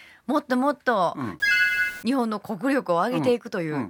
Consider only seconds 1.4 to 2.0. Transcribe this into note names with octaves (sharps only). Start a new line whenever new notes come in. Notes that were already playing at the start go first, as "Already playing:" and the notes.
F#6 G#6 C7 E7